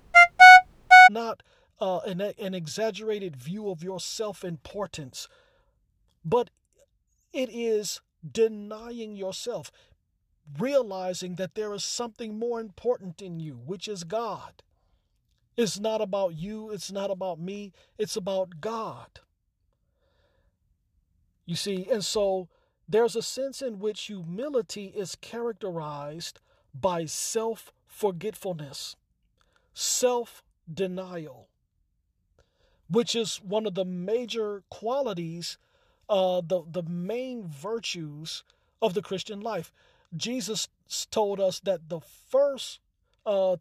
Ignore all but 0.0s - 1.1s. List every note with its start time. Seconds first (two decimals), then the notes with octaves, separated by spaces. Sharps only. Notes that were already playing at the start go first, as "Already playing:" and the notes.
0.15 F5
0.40 F#5
0.91 F#5